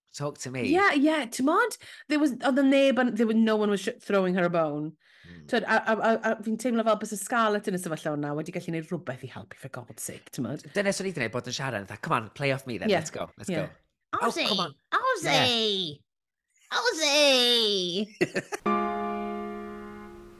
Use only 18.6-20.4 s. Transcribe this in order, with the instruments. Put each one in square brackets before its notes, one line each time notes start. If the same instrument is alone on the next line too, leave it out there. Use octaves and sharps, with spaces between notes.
[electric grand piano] G#3 F4 D6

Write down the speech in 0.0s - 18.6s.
talk to me. Yeah, yeah, ti'n mod? There was, oedd y neb, there was, no one was throwing her a bone. Mm. So, a, a, a, a fi'n teimlo fel bys y Scarlett yn y sefyllfa hwnna wedi gallu gwneud rhywbeth i helpu, for God's sake, ti'n mod? Dyna so ni di gwneud bod yn Sharon, come on, play off me then, yeah. let's go, let's yeah. go. Ozzy, oh, Ozzy! Yeah. Ozzy!